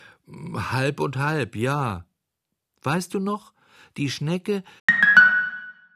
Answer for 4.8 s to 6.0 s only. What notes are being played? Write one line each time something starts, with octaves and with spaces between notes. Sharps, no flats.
A#6
G#6
F#6